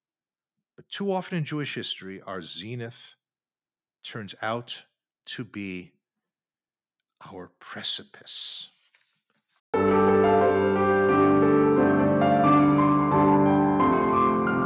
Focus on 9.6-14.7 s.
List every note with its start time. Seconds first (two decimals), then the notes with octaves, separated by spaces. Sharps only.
9.74 G2 G3 A4
9.91 G4
10.08 A4
10.24 F5
10.41 G2 G3 C5
10.76 G4
11.09 G2 D3 A3 G4
11.42 A4
11.76 G2 D3 A3 C5
11.99 D5
12.21 F5
12.44 D2 D3 G3 D6
12.78 C6
13.11 D2 D3 G3 A5
13.46 G5
13.79 C2 C3 F3 A3 C6
14.13 D6
14.47 C3 F3 F6